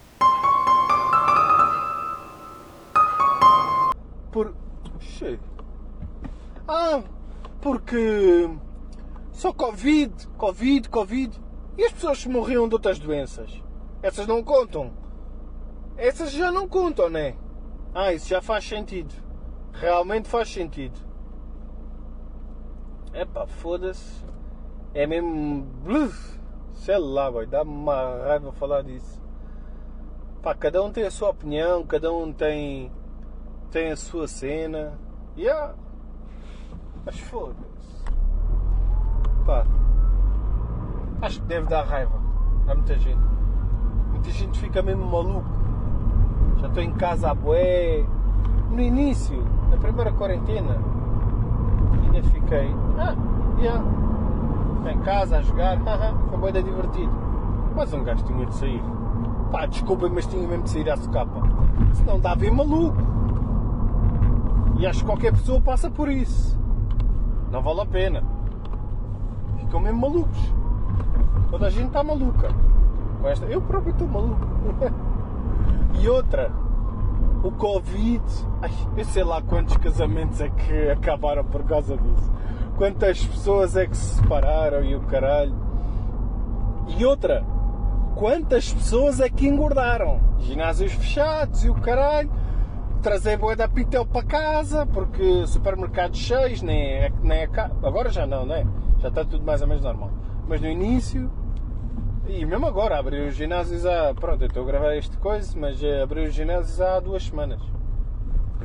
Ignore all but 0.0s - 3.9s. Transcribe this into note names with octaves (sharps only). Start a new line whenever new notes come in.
C6
C#6
C6
D6
E6
D6
D#6
D#6
E6
D#6
C#6
C6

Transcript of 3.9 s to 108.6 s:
por. Che. Ah, porque. Só Covid, Covid, Covid. E as pessoas morriam de outras doenças? Essas não contam. Essas já não contam, né? Ah, isso já faz sentido. Realmente faz sentido. Epá, foda-se. É mesmo. Sei lá, boy, dá-me uma raiva falar disso. Pá, cada um tem a sua opinião, cada um tem. tem a sua cena. Yeah. Mas foda-se. Pá. Acho que deve dar raiva a muita gente. Muita gente fica mesmo maluco. Já estou em casa a boé. No início, na primeira quarentena, ainda fiquei. Ah, yeah. Em casa a jogar, foi bué divertido. Mas um gajo tinha de sair. Pá, desculpem, mas tinha mesmo de sair à socapa. Senão dá a ver maluco. E acho que qualquer pessoa passa por isso. Não vale a pena. Ficam mesmo malucos. Toda a gente está maluca. Com esta. Eu próprio estou maluco. e outra, o Covid. Ai, eu sei lá quantos casamentos é que acabaram por causa disso. Quantas pessoas é que se separaram e o caralho. E outra, quantas pessoas é que engordaram? Ginásios fechados e o caralho. Trazer boa da pitel para casa, porque supermercados cheios, nem é, nem é Agora já não, né? Já está tudo mais ou menos normal. Mas no início, e mesmo agora, abriu os ginásios há. Pronto, eu estou a gravar este coisa, mas eh, abriu os ginásios há duas semanas. Por